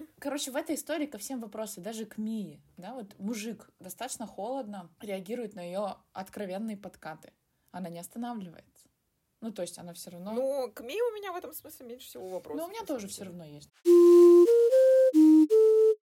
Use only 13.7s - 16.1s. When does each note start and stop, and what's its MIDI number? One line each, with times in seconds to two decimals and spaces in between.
13.86 14.46 65
14.46 14.70 70
14.71 15.08 72
15.14 15.43 63
15.50 15.90 69